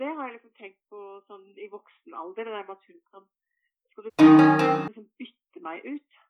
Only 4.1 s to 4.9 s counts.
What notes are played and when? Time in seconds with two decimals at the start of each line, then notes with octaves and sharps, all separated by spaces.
4.19 F#2 D#3 D#4
4.39 C#4
4.59 C4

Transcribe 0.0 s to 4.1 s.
det har jeg liksom tenkt på sånn i voksen alder, det der at hun kan skal